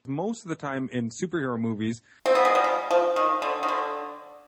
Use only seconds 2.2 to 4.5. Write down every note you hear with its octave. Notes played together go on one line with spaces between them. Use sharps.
C4
B3
G#3
G3
F3
F3
D#3
D3
D#3
D3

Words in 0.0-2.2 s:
most of the time in superhero movies,